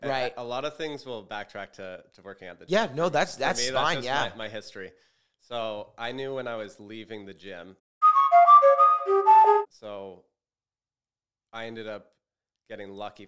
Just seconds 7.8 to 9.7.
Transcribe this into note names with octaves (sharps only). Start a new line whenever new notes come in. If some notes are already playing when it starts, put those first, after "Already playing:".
D#6
C#6
F5
D6
C#5
D#6
G4
A5
G#4